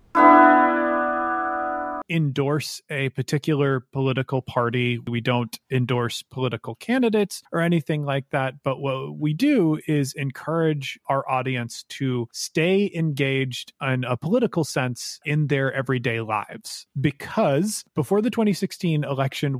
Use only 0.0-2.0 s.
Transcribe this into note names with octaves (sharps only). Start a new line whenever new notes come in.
B3 D4 E4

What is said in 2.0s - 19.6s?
endorse a particular political party. We don't endorse political candidates or anything like that. But what we do is encourage our audience to stay engaged in a political sense in their everyday lives. Because before the 2016 election